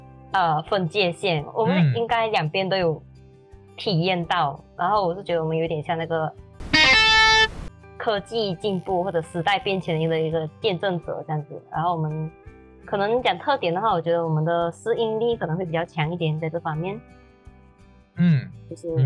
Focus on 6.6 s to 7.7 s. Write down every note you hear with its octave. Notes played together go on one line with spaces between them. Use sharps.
D#4
C4
A4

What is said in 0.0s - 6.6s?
呃分界线，我们应该两边都有体验到，然后我是觉得我们有点像那个